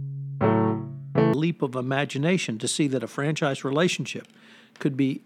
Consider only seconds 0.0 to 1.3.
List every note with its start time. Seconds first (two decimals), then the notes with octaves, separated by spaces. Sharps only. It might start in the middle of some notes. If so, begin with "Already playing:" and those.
Already playing: C#3
0.41 A2 F#3 A3
1.15 C#3 E3 A3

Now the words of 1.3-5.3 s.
leap of imagination to see that a franchise relationship could be